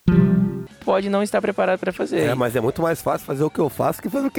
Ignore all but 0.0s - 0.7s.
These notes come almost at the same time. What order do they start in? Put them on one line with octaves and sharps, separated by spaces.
F3 G3 C3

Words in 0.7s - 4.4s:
pode não estar preparado para fazer. É, mas é muito mais fácil fazer o que eu faço que fazer o que